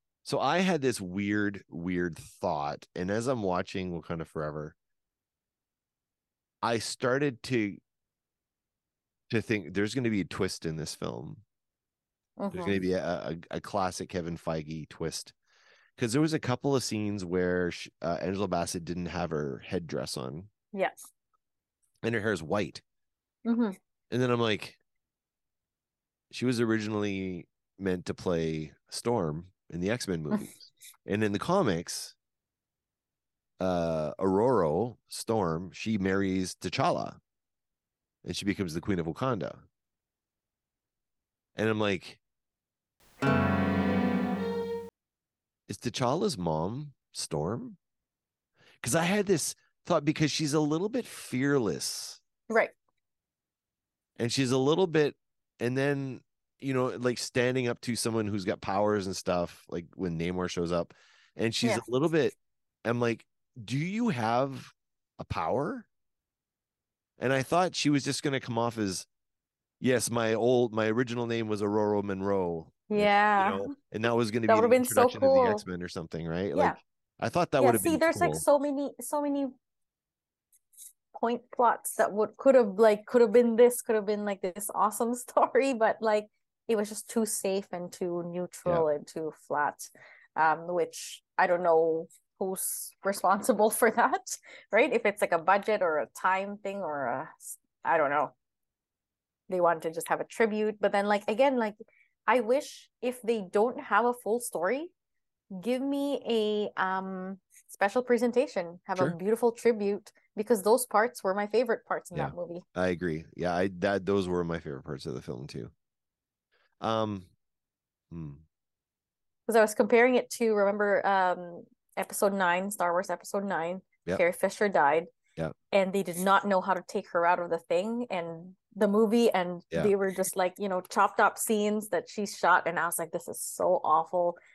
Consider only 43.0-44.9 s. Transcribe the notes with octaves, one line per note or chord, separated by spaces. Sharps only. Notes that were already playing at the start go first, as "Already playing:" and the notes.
F#2 C#3 F3 G3 A3 B3
A#4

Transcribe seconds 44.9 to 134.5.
is T'Challa's mom Storm? Because I had this thought because she's a little bit fearless Right. and she's a little bit and then you know like standing up to someone who's got powers and stuff like when Namor shows up and she's Yeah. a little bit I'm like do you have a power and I thought she was just going to come off as yes my old my original name was Ororo Monroe Yeah. you know, and that was going to be the would've been so cool. the X-Men or something right Yeah. like I thought that yeah, would see, there's like so many, so many point plots that would could have like could have been this, could have been like this awesome story, but like it was just too safe and too neutral and too flat. Um, which I don't know who's responsible for that, right? If it's like a budget or a time thing or a, I don't know. They want to just have a tribute, but then like again, like I wish if they don't have a full story, give me a um special presentation have Sure. a beautiful tribute because those parts were my favorite parts in Yeah. that movie I agree yeah I that those were my favorite parts of the film too um hmm. because i was comparing it to remember um episode 9 star wars episode 9 Yep. carrie fisher died Yeah. and they did not know how to take her out of the thing and the movie and Yeah. they were just like you know chopped up scenes that she shot and i was like this is so awful